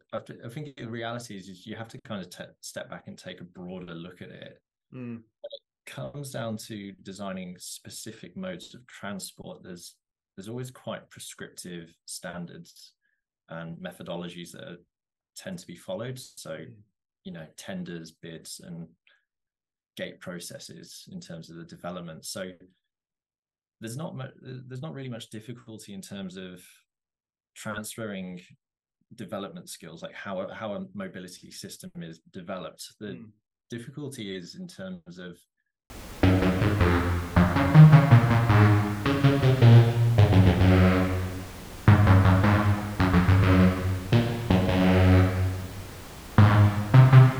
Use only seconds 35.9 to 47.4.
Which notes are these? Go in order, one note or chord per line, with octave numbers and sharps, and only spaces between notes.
F#2
F#2
G#2
F2
F2
C#3
D#3
C#3
A#2
A#2
G#2
C#3
C#3
C3
A#2
G#2
F#2
F2
F#2
G#2
F#2
F#2
G#2
F#2
F2
F#2
F#2
A#2
F#2
F#2
G#2
C3
C3